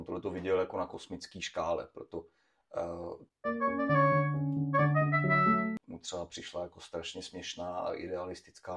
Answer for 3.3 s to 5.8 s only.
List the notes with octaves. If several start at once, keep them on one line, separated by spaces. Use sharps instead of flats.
A#3 D5
C#5
C#4
D5
D3 D5
C#5
D3
C#4
D3
C#5
D3 D5
D#5
D3
E5
F#3
E5
A3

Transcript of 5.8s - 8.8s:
mu třeba přišla jako strašně směšná a idealistická